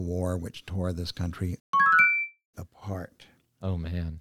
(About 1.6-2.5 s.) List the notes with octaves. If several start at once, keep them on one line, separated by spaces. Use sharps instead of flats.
C#6
G#6
E6
F#6
D7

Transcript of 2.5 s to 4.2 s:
apart. Oh, man.